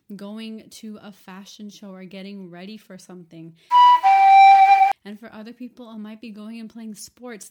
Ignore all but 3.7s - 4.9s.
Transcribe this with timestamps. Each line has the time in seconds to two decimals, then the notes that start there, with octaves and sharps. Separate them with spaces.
3.72 B5
4.04 G5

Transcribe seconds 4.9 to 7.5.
And for other people, it might be going and playing sports.